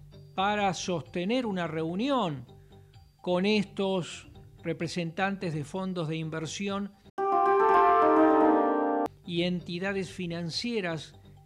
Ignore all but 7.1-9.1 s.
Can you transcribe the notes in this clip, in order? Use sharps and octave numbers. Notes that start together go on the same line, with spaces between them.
G4
F4
G4
A4
G4
F4
D#4
D#4
D4
A#3 C4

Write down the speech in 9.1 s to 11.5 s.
y entidades financieras